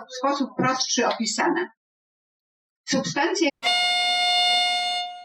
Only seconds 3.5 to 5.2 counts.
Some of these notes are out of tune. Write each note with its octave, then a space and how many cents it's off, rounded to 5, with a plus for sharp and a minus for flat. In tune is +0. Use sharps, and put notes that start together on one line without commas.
F5 +40